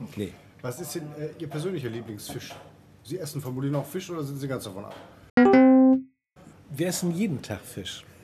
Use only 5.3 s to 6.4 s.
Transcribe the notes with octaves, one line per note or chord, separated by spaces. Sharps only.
B3
G4
C4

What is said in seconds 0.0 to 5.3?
Nee. Was ist denn äh, Ihr persönlicher Lieblingsfisch? Sie essen vermutlich noch Fisch oder sind Sie ganz davon ab?